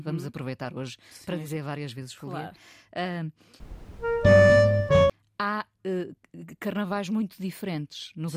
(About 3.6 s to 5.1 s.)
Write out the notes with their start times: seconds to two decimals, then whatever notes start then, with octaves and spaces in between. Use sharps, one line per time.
4.01 A#4
4.24 G2 F#3 B3 D5
4.49 G#2
4.90 F2 D3 C#5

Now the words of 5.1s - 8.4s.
há carnavais muito diferentes no Sim.